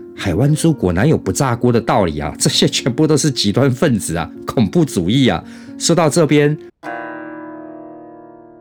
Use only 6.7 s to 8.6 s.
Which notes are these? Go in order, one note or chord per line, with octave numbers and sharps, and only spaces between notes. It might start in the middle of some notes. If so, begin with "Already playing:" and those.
A#2 D#3 E3